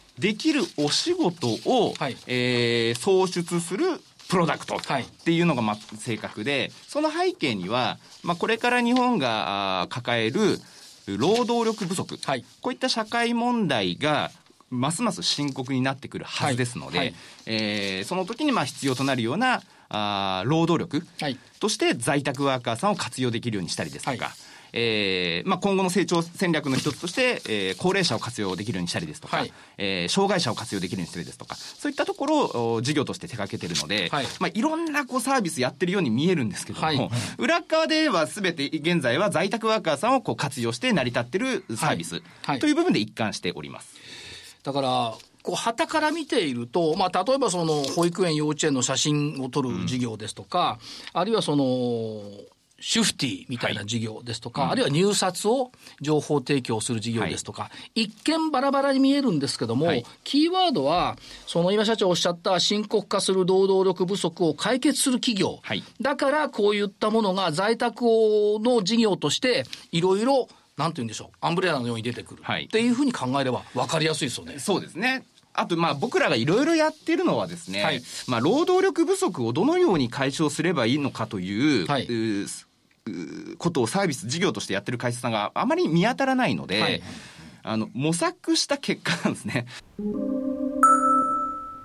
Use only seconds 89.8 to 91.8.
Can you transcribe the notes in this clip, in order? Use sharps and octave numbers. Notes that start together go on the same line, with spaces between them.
G#3
C4 D4
E6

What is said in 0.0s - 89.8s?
できるお仕事を、はい。えー創出するプロダクトはい。っていうのが、まあ、正確で、その背景には、まあ、これから日本が抱える労働力不足、はい。こういった社会問題が、ますます深刻になってくるはずですので、はいはい。えーその時にまあ必要となるようなあー労働力はい。として在宅ワーカーさんを活用できるようにしたりですとか、はいえーまあ、今後の成長戦略の一つとして、えー高齢者を活用できるようにしたりですとか、はい。えー障害者を活用できるようにしたりですとか、そういったところをお事業として手掛けてるので、はい。まあ、いろんなこうサービスやってるように見えるんですけども、はい。裏側では全て現在は在宅ワーカーさんをこう活用して成り立ってるサービス、という部分で一貫しております。だから、こう、旗から見ていると、まあ、例えばその、保育園、幼稚園の写真を撮る事業ですとか、うん、あるいはその、シュフティみたいな事業ですとか、はい、あるいは入札を情報提供する事業ですとか、はい、一見バラバラに見えるんですけども、はい、キーワードは、その今社長おっしゃった深刻化する労働力不足を解決する企業。だからこういったものが在宅の事業として、いろいろなんて言うんでしょう、アンブレラのように出てくる。はい、っていうふうに考えれば分かりやすいですよね。そうですね。あと、まあ、僕らがいろいろやってるのはですね、はい、まあ、労働力不足をどのように解消すればいいのかという、はい、うことをサービス、事業としてやってる会社さんがあまり見当たらないので、はいあの、模索した結果なんですね。